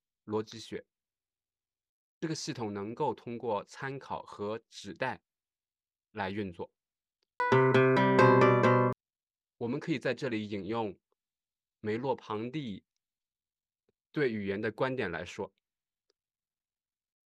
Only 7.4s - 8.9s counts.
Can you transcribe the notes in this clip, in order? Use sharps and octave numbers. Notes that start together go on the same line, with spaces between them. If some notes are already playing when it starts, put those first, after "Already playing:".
Already playing: B4
C3
C3
G3
B2 C5
B2 D5
B2 C5